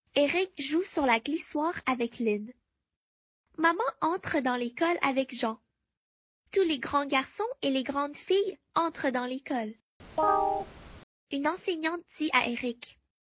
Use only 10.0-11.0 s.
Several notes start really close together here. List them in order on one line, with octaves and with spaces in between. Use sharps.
D#4 G#4 G4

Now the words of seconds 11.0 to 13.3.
Une enseignante dit à Eric.